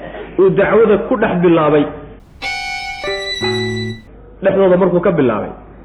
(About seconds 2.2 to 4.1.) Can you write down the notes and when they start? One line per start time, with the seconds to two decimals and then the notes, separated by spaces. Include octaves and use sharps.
2.41 F#5 G5
3.04 G4 D5 B6
3.41 A2 F#4 G#5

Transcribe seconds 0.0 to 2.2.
uu dacwada ku dhex bilaabay